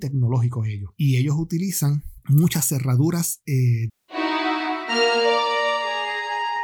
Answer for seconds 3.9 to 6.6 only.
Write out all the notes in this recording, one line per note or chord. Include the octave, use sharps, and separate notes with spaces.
D#4 E4 F#4
E5
A#3 A#5 F6
D5
G#4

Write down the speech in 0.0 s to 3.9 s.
tecnológicos ellos, y ellos utilizan muchas cerraduras eh,